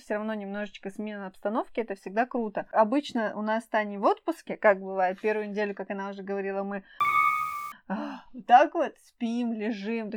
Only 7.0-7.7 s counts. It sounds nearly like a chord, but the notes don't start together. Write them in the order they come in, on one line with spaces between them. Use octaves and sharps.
D6 C#7 D#6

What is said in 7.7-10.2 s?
вот так вот спим, лежим, то